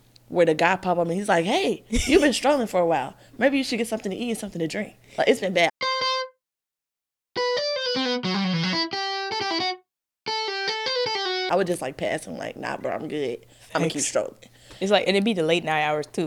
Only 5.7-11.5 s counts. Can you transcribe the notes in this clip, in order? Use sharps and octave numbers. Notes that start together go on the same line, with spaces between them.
C5
C5
B4
D5
C5
B4
C4
B3
F#3
G3
F#3
E3
F#3
E4
G4
A4
G4
E4
F#4
A4
G4
A4
C5
B4
A4
G4
F#4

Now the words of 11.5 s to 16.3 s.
I would just like pass him like, "Nah, bro, I'm good. I'm gonna keep strolling." It's like, and it'd be the late night hours too.